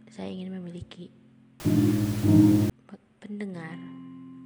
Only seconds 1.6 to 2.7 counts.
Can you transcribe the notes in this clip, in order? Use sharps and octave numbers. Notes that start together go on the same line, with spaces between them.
A#1 G#2 F3
A#1 G#2 F3 D#4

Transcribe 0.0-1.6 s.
saya ingin memiliki